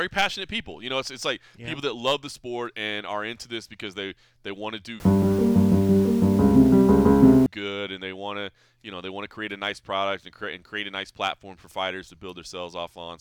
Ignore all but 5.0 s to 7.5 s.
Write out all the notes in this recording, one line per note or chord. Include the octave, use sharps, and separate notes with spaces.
G2
G3
A#3
G2
G2
G3
A#3
G2
C#2
C3
G3
C#2
C#2
C3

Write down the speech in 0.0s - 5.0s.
very passionate people. You know, it's, it's like yeah. people that love the sport and are into this because they, they want to do